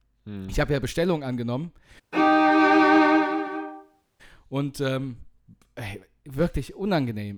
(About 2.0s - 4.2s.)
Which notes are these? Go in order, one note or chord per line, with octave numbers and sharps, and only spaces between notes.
D#4 G4